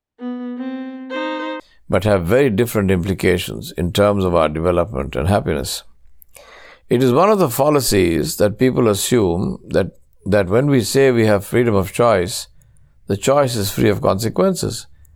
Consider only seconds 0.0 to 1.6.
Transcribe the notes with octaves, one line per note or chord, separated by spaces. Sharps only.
B3
C4
D#4 C5